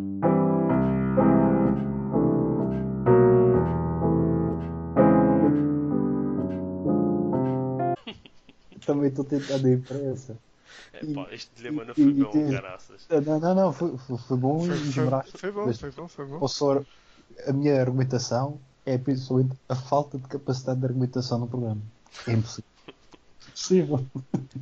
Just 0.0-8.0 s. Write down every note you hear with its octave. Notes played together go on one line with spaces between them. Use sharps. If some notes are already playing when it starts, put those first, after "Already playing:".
Already playing: G2
E3 G3 C4 E4
C2
C3 E3 G#3 C4
C#2
C3 E3 A3 D4
C2
B2 F#3 A#3
E2
C3 E3 A3
E2
C#3 E3 G#3 C4
D3
G3 B3
F#2
D3 F3 G#3
C3
F4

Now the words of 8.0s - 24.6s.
Também estou tentando ir para essa. É pá, este dilema não foi e bom, caraças. Ah, Não, não, não, foi, foi, foi bom Foi, e foi, esmeraste. foi bom, foi bom, foi bom. posso- a minha argumentação é principalmente a falta de capacidade de argumentação no programa. É impossível. Impossível.